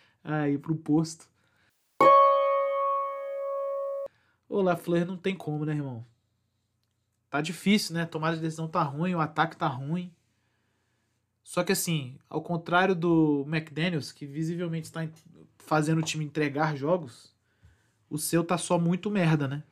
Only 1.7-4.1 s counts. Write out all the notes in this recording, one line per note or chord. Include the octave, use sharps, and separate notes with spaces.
C#5 D#5 C#6